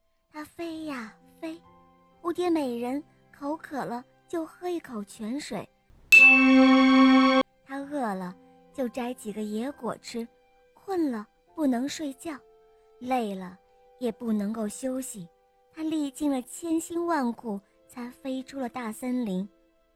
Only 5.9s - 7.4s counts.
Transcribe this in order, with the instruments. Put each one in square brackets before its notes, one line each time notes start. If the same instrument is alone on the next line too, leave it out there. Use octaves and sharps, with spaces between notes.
[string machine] C4 C#6 [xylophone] E7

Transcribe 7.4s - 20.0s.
她饿了就摘几个野果吃，困了不能睡觉，累了也不能够休息。他历尽了千辛万苦，才飞出了大森林。